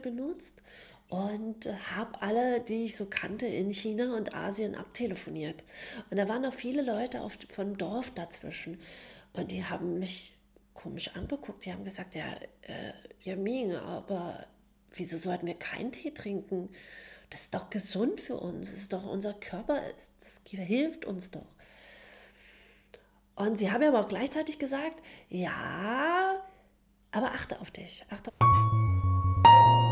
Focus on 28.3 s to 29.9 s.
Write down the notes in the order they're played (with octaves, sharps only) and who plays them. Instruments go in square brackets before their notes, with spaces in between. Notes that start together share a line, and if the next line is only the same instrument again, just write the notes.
[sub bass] A#2 [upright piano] C#6
[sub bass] F#2
A2
A2
F#2
F#2
F#2
F#2
[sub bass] A2 [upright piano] A#5
[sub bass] A#2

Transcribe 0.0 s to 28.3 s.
genutzt und habe alle, die ich so kannte in China und Asien, abtelefoniert. Und da waren auch viele Leute auf, vom Dorf dazwischen. Und die haben mich komisch angeguckt. Die haben gesagt, ja, äh, ja Ming, aber wieso sollten wir keinen Tee trinken? Das ist doch gesund für uns. Das ist doch unser Körper, das hilft uns doch. Und sie haben aber auch gleichzeitig gesagt, ja, aber achte auf dich, achte